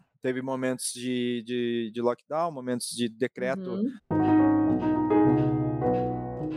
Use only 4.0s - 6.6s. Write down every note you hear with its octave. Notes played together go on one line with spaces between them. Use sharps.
G#1 G#2 D#3 D#4
F#4
D#4
C#4
B1 B2
D#4
D#4
D#4 G#4
C#2 B2
B1 B2 F#4 B4
D#3